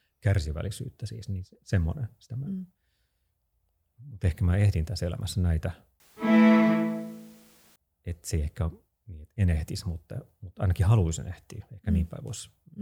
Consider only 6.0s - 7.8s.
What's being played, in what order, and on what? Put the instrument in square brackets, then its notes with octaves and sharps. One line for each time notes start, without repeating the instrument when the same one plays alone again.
[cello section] E3 A3 E4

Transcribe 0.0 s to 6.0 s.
kärsivällisyyttä siis, niin semmoinen. Sitä mä, mm. Mutta ehkä mä ehdin tässä elämässä näitä,